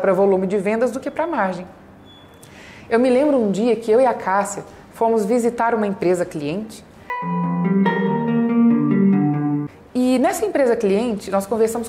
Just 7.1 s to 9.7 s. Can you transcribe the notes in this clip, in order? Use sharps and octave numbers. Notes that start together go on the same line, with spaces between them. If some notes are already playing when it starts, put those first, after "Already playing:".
Already playing: B4
F2
F2
G3
G3 A#4
D#2
A#3
A#3
D3
G3
D3
D3